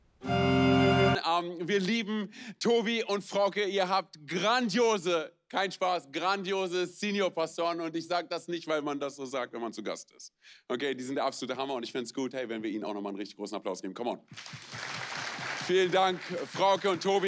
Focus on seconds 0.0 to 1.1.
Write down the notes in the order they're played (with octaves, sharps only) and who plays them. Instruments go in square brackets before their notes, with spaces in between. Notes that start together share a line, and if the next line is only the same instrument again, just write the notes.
[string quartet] F2 C3 G3 F5